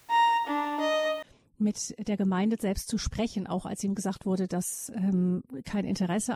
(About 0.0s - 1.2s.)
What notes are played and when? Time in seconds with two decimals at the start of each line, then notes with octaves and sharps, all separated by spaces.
0.11 A#5
0.47 D4
0.81 D#5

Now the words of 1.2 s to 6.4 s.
mit der Gemeinde selbst zu sprechen, auch als ihm gesagt wurde, dass ähm, kein Interesse